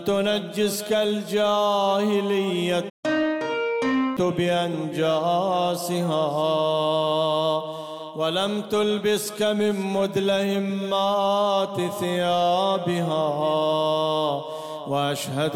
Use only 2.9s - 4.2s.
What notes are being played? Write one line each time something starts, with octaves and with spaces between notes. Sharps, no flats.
D#4
A#4
C4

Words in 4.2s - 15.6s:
بأنجاسها ولم تلبسك من مدلهمات ثيابها وأشهد